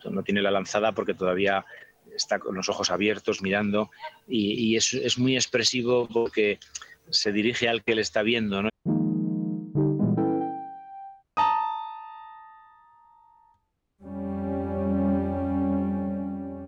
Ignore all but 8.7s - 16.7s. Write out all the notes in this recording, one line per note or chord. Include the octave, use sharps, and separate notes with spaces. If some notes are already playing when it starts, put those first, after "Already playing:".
D#3 F3 G#3 A#3 D#4
D3 G3 D#4 G4
A#2 E3 G3 G#3 B3
C#4 E4 A4 B4 G5
G5
A5 A#5 D#6
F2 G3 C#4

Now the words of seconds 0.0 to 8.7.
No tiene la lanzada porque todavía está con los ojos abiertos mirando y, es, es, muy expresivo porque se dirige al que le está viendo, ¿no?